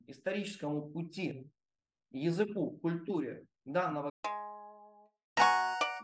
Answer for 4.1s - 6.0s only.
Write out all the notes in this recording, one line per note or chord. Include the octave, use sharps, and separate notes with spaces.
G#3
B2 F#5 G#5 A#5 C#6
D5